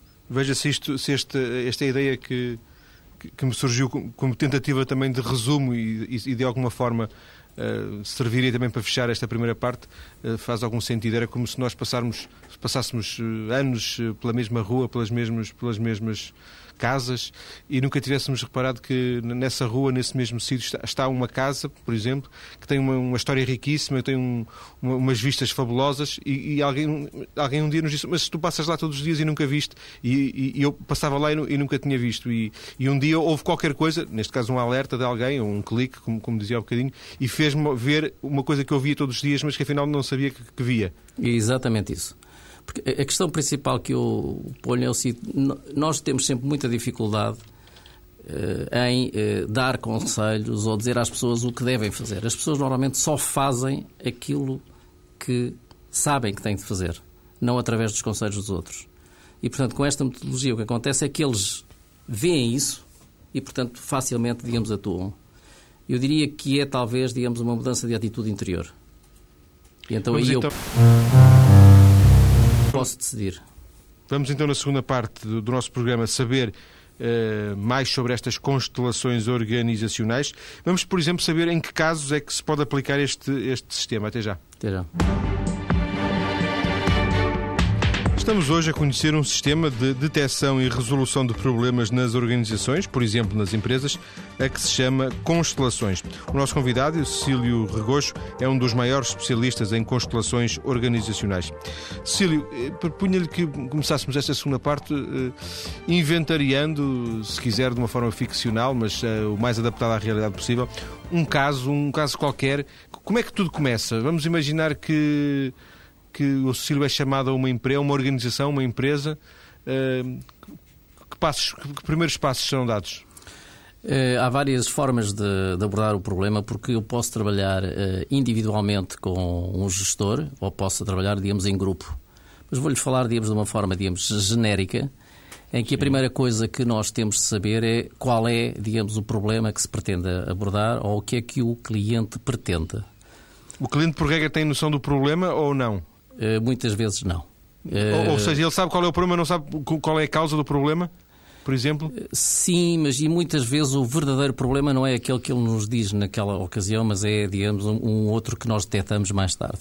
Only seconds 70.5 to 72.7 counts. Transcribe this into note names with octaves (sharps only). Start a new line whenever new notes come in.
A#2
G2 C3
G2
C2
A#2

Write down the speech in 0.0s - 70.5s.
Veja se, isto, se este, esta ideia que, que, me surgiu como tentativa também de resumo e, e de alguma forma uh, serviria também para fechar esta primeira parte, uh, faz algum sentido. Era como se nós passarmos, passássemos uh, anos pela mesma rua, pelas mesmas, pelas mesmas casas e nunca tivéssemos reparado que nessa rua, nesse mesmo sítio, está uma casa, por exemplo, que tem uma, uma história riquíssima, tem um, uma, umas vistas fabulosas e, e, alguém, alguém um dia nos disse, mas tu passas lá todos os dias e nunca viste. E, e, e eu passava lá e, nunca tinha visto. E, um dia houve qualquer coisa, neste caso um alerta de alguém, ou um clique, como, como dizia há um bocadinho, e fez-me ver uma coisa que eu via todos os dias, mas que afinal não sabia que, que via. Exatamente isso. Porque a questão principal que eu ponho é o seguinte: nós temos sempre muita dificuldade uh, em uh, dar conselhos ou dizer às pessoas o que devem fazer. As pessoas normalmente só fazem aquilo que sabem que têm de fazer, não através dos conselhos dos outros. E, portanto, com esta metodologia, o que acontece é que eles veem isso e, portanto, facilmente, digamos, atuam. Eu diria que é talvez, digamos, uma mudança de atitude interior. E então Vamos aí então...